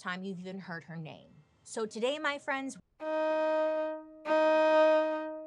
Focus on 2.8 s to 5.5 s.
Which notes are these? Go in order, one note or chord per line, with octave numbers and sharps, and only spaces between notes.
D#4
D#4